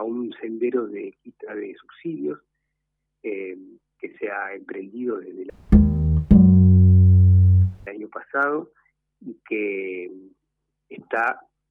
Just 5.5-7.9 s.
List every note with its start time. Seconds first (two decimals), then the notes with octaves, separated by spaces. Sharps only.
5.72 D#2
6.31 F#2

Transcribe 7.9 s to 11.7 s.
año pasado y que está